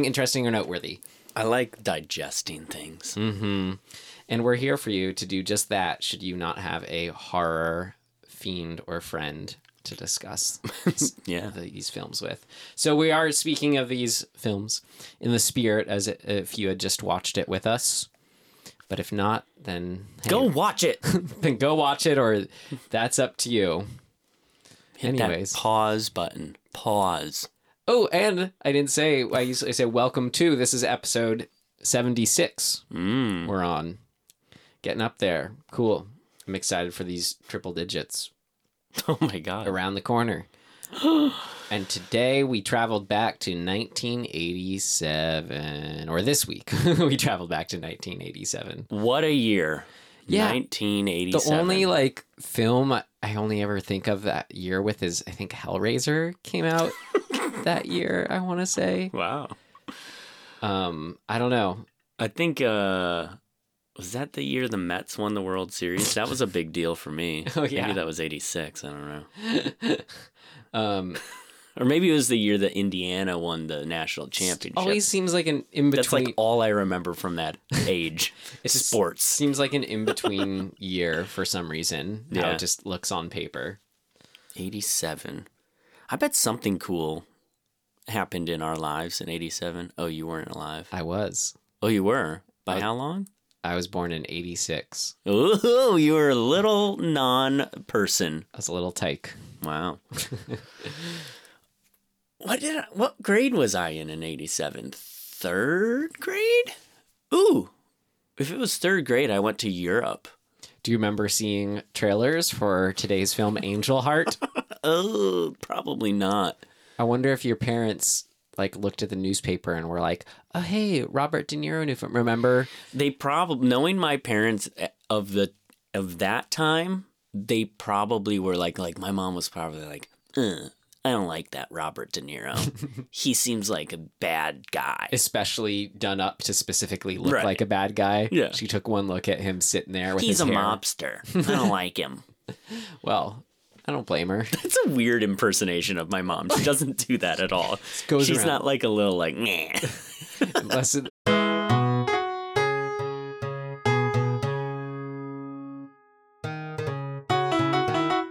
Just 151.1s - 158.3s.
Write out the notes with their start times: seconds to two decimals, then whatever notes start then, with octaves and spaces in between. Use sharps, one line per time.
151.26 E3 G#3
151.69 B2 F#4
152.07 G#4
152.13 F#4
152.56 C#3 G#4
152.99 C#3
153.42 C#3
153.85 B2 G#4
154.14 B2
154.43 C#3
156.44 D#3
156.78 D#3
156.87 C#3
157.30 C#3 F#4
157.52 E4
157.59 C#3
157.73 F#4
157.88 D#3
157.94 E4
158.10 F#4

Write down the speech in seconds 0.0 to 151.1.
interesting or noteworthy. I like digesting things. Mm-hmm. And we're here for you to do just that, should you not have a horror fiend or friend to discuss Yeah. these films with. So we are speaking of these films in the spirit as if you had just watched it with us. But if not, then hey, Go watch it. then go watch it, or that's up to you. Hit Anyways. that pause button. Pause. Oh, and I didn't say I usually say welcome to. This is episode seventy six. Mm. We're on, getting up there. Cool. I'm excited for these triple digits Oh my god. around the corner. and today we traveled back to 1987, or this week we traveled back to 1987. What a year. Yeah. 1987. The only like film I only ever think of that year with is I think Hellraiser came out that year. I want to say. Wow. Um, I don't know. I think uh was that the year the Mets won the World Series? That was a big deal for me. Oh, yeah. Maybe that was 86, I don't know. Um, Or maybe it was the year that Indiana won the national championship. always seems like an in between. That's like all I remember from that age. It's sports. seems like an in between year for some reason. How Yeah. it just looks on paper. 87. I bet something cool happened in our lives in 87. Oh, you weren't alive. I was. Oh, you were? By how long? I was born in '86. Oh, you were a little non person. I was a little tyke. Wow. what did I, what grade was I in in 87? Third grade? Ooh. If it was third grade, I went to Europe. Do you remember seeing trailers for today's film Angel Heart? Oh, probably not. I wonder if your parents like looked at the newspaper and were like, "Oh, hey, Robert De Niro film." Remember? They probably knowing my parents eh, of the of that time, they probably were like like my mom was probably like, "Uh, I don't like that Robert De Niro. he seems like a bad guy. Especially done up to specifically look Right. like a bad guy. Yeah. She took one look at him sitting there with He's a hair. mobster. I don't like him. Well, I don't blame her. That's a weird impersonation of my mom. She doesn't do that at all. She's around. not like a little like meh. unless it,